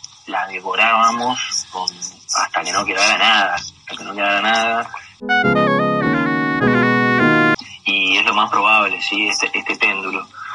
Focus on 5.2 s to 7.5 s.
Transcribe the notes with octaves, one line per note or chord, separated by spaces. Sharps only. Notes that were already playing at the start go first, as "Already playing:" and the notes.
Already playing: G#3 B3
F#5
C#3 F3 G#3 B3 F5
D#5
C#5
D#5
D#3 A#3 C#4 F#4
F4
F#4
B2 G#3 B3 G#4
F#4
F4
F#4
D#3 A#3 D#4 F4 F#4